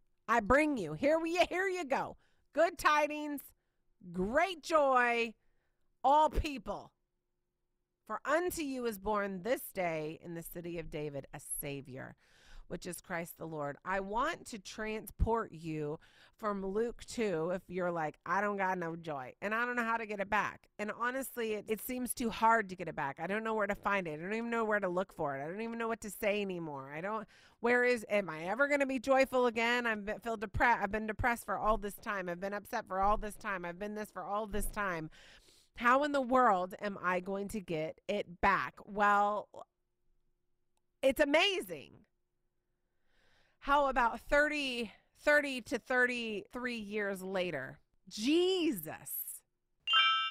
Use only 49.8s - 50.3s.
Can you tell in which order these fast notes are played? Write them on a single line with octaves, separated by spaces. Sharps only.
F7 G7 E6 G6 D7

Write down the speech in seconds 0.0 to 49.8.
I bring you. Here we here you go. Good tidings, great joy, all people. For unto you is born this day in the city of David a Savior, which is Christ the Lord. I want to transport you from Luke 2 if you're like, I don't got no joy and I don't know how to get it back. And honestly, it, it seems too hard to get it back. I don't know where to find it. I don't even know where to look for it. I don't even know what to say anymore. I don't, where is, am I ever going to be joyful again? I've been, feel depressed. I've been depressed for all this time. I've been upset for all this time. I've been this for all this time. How in the world am I going to get it back? Well, it's amazing how about 30, 30 to 33 years later, Jesus,